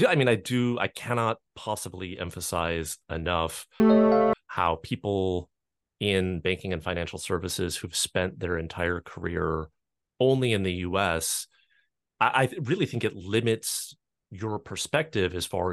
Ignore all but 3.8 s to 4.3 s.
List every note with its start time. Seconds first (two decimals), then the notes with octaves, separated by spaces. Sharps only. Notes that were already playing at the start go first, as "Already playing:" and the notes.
Already playing: A3 G4 A4
3.89 C#5 D#5
4.12 F5